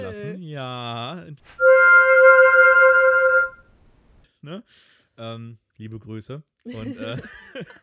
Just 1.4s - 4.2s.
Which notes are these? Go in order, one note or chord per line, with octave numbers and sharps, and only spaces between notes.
C5 F6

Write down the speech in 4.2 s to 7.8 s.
ne? Ähm, liebe Grüße. Und äh,